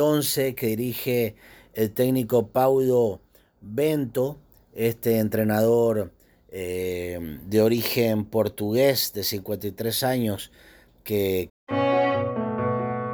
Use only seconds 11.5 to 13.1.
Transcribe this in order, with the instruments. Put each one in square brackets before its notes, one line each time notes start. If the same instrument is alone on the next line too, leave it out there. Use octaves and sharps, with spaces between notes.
[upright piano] B2 [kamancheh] C#4
[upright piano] F#4
B2
A3
B2
F#4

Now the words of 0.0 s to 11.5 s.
11 que dirige el técnico Paulo Bento, este entrenador eh, de origen portugués de 53 años que,